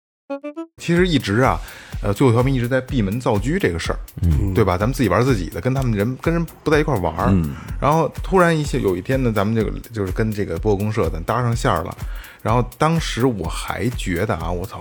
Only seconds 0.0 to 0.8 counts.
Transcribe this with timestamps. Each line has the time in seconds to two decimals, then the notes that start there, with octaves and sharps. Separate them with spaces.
0.30 C#4
0.44 D4
0.57 E4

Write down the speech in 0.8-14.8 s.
其实一直啊，呃，最后调频一直在闭门造车这个事儿，嗯，对吧？咱们自己玩自己的，跟他们人跟人不在一块儿玩儿。然后突然一些有一天呢，咱们这个就是跟这个播客公社咱搭上线了。然后当时我还觉得啊，我操！